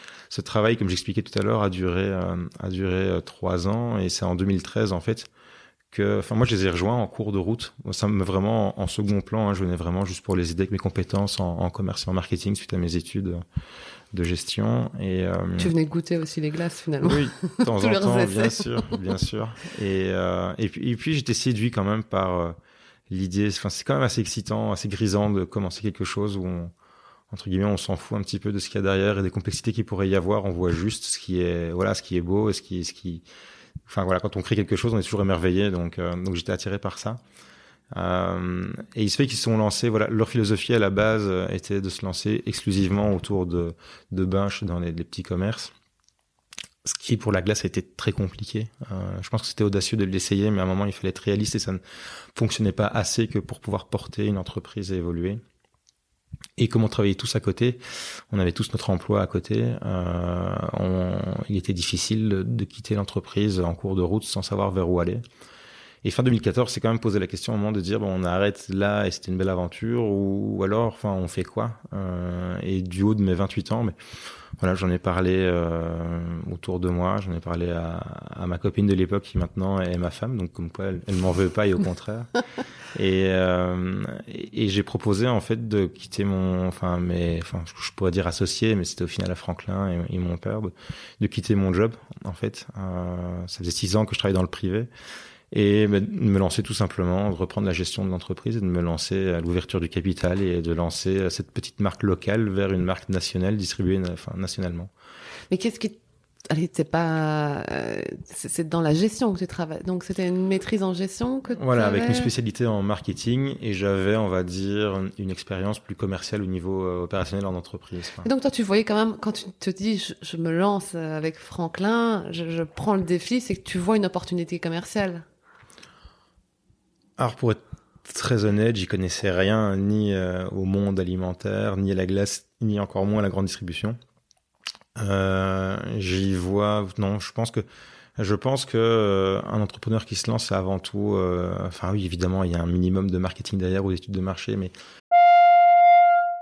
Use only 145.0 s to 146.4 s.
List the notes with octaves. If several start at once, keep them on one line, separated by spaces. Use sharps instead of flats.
F5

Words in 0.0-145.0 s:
ce travail, comme j'expliquais tout à l'heure, a duré euh, a duré euh, trois ans et c'est en 2013 en fait que, enfin moi je les ai rejoints en cours de route. Ça me vraiment en, second plan. Hein, je venais vraiment juste pour les aider avec mes compétences en, en, commerce et en marketing suite à mes études de gestion. Et euh, tu venais goûter aussi les glaces finalement. Oui, de temps en temps, bien sûr, bien sûr. Et et puis et puis j'étais séduit quand même par l'idée. Enfin c'est quand même assez excitant, assez grisant de commencer quelque chose où on entre guillemets, on s'en fout un petit peu de ce qu'il y a derrière et des complexités qu'il pourrait y avoir. On voit juste ce qui est, voilà, ce qui est beau et ce qui, ce qui, enfin voilà, quand on crée quelque chose, on est toujours émerveillé. Donc, euh, donc j'étais attiré par ça. Euh, et il se fait qu'ils sont lancés. Voilà, leur philosophie à la base euh, était de se lancer exclusivement autour de de Binche dans les, les, petits commerces. Ce qui pour la glace a été très compliqué. Euh, je pense que c'était audacieux de l'essayer, mais à un moment il fallait être réaliste et ça ne fonctionnait pas assez que pour pouvoir porter une entreprise et évoluer. Et comme on travaillait tous à côté, on avait tous notre emploi à côté, euh, on, il était difficile de, quitter l'entreprise en cours de route sans savoir vers où aller. Et fin 2014, c'est quand même posé la question au moment de dire bon, on arrête là et c'était une belle aventure ou, alors, enfin, on fait quoi euh, Et du haut de mes 28 ans, mais voilà, j'en ai parlé euh, autour de moi, j'en ai parlé à, à ma copine de l'époque qui maintenant est ma femme, donc comme quoi elle, elle m'en veut pas et au contraire. Et, euh, et, j'ai proposé en fait de quitter mon, enfin, mais, enfin, je pourrais dire associé, mais c'était au final à Franklin et, mon père de, quitter mon job en fait. Euh, ça faisait six ans que je travaillais dans le privé et de me lancer tout simplement, de reprendre la gestion de l'entreprise et de me lancer à l'ouverture du capital et de lancer cette petite marque locale vers une marque nationale distribuée enfin, nationalement. Mais qu'est-ce qui Allez, c'est pas, euh, c'est dans la gestion que tu travailles. Donc c'était une maîtrise en gestion que. Voilà, avec une spécialité en marketing et j'avais, on va dire, une expérience plus commerciale au niveau euh, opérationnel en entreprise. donc toi, tu voyais quand même quand tu te dis, je, me lance avec Franklin, je, je prends le défi, c'est que tu vois une opportunité commerciale. Alors pour être très honnête, j'y connaissais rien ni euh, au monde alimentaire, ni à la glace, ni encore moins à la grande distribution. Euh, j'y vois, non, je pense que je pense que euh, un entrepreneur qui se lance, c'est avant tout, euh, enfin oui, évidemment, il y a un minimum de marketing derrière ou d'études de marché, mais